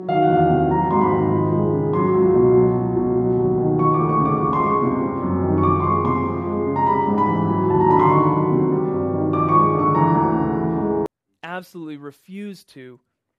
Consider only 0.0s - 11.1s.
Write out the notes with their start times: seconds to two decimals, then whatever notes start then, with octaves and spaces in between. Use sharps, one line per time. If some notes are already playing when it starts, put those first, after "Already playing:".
Already playing: F#3
0.08 D#3 F5
0.22 F#5
0.30 E2
0.35 F5
0.50 C3
0.70 F#3 A#5
0.91 G#2 C6
1.01 B5
1.12 D#3
1.33 F3
1.52 G#3
1.73 C#3
1.93 F#3 C6
2.14 C#2
2.34 B2
2.55 F#3
2.75 C#2
2.96 B2
3.17 F#3
3.37 D#2
3.57 D#3
3.78 F3 C#6
3.94 D6
3.99 D2
4.09 C#6
4.20 C#3
4.25 D6
4.38 F3 C#6
4.53 C6
4.60 G#3
4.67 C#6
4.82 C3
5.01 G3
5.22 F#2
5.42 D#3
5.58 C#6
5.63 F3 D6
5.80 C6
5.83 G#3 C#6
6.04 C3 C6
6.25 F3
6.46 G#3
6.67 C#3
6.76 A#5
6.87 G3 B5
7.07 G#2
7.18 B5
7.28 E3
7.49 F#3
7.68 D#2 A5
7.80 A#5
7.89 D3 B5
8.00 C6
8.09 D#3 C#6
8.31 F#3
8.51 C3
8.71 G3
8.92 G2
9.13 D#3
9.33 F3 D6
9.49 G#3 C#6
9.75 D3 C#6
9.94 E3 A#5
10.15 D2
10.36 C#3
10.57 E3
10.77 G#3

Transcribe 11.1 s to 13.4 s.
absolutely refuse to